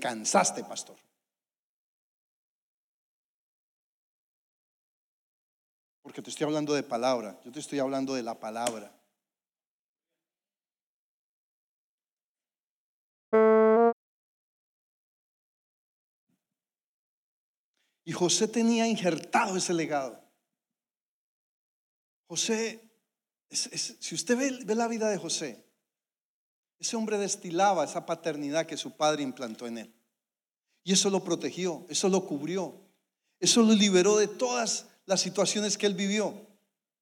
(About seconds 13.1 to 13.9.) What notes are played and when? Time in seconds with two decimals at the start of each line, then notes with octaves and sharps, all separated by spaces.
13.33 A3
13.76 A#3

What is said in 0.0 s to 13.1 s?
cansaste, pastor. Porque te estoy hablando de palabra, yo te estoy hablando de la palabra.